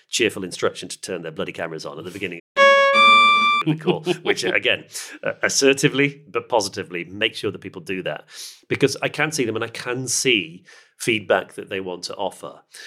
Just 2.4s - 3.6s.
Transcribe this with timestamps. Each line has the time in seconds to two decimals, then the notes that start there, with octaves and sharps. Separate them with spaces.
2.57 C#5
2.94 D6